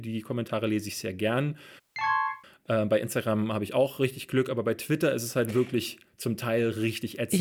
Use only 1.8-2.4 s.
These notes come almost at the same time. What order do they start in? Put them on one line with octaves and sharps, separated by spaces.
C7 A5 C#6 G#6 C6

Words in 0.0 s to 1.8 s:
Die Kommentare lese ich sehr gern.